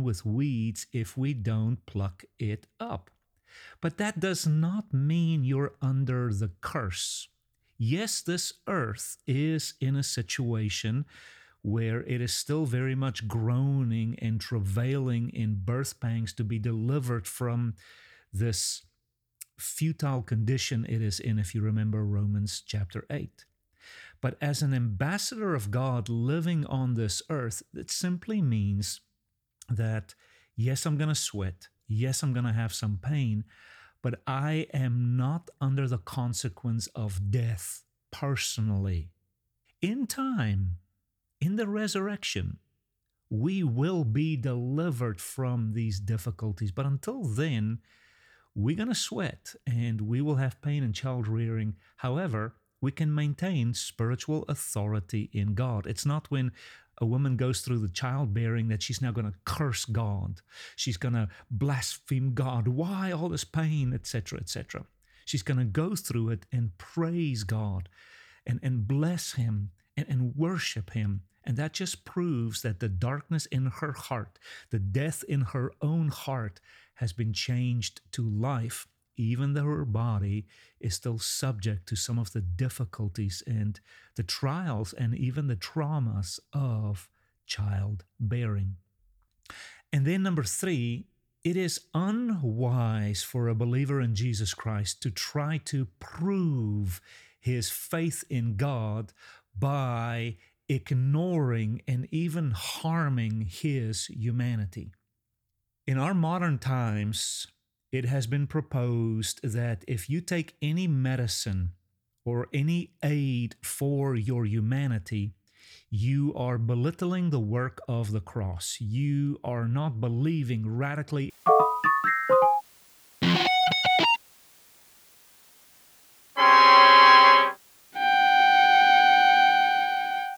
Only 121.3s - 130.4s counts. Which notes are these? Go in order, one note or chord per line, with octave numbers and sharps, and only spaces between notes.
A4 D#5 F5 F#5 C#6 D6
B5 D#6
C#6 D#6 A6
E6 G6 G#6 A#6 C7
C5 C6 D#6
G#5
F2 F3
F3 F#4
F#5
F#5
F#5
E4 A#5
G3 C4 C#4 G#4 C#5 C6
F#5 G5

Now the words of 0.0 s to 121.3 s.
with weeds if we don't pluck it up. But that does not mean you're under the curse. Yes, this earth is in a situation where it is still very much groaning and travailing in birth pangs to be delivered from this futile condition it is in, if you remember Romans chapter 8. But as an ambassador of God living on this earth, it simply means that, yes, I'm going to sweat. Yes, I'm going to have some pain, but I am not under the consequence of death personally. In time, in the resurrection, we will be delivered from these difficulties. But until then, we're going to sweat and we will have pain in child rearing. However, we can maintain spiritual authority in God. It's not when a woman goes through the childbearing that she's now going to curse God. She's going to blaspheme God. Why all this pain, etc., etc. She's going to go through it and praise God and, and bless Him and, and worship Him. And that just proves that the darkness in her heart, the death in her own heart, has been changed to life, even though her body is still subject to some of the difficulties and the trials and even the traumas of childbearing. And then, number three, it is unwise for a believer in Jesus Christ to try to prove his faith in God by ignoring and even harming his humanity. In our modern times, it has been proposed that if you take any medicine or any aid for your humanity, you are belittling the work of the cross. You are not believing radically